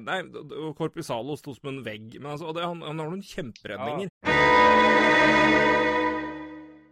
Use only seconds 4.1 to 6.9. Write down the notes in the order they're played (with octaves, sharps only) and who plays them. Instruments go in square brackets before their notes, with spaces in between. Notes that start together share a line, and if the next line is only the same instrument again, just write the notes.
[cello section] D2 D3 D#4 B4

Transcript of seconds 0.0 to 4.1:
Nei, Corpusalo sto som en vegg. Men altså, det, han, han, har noen kjemperedninger.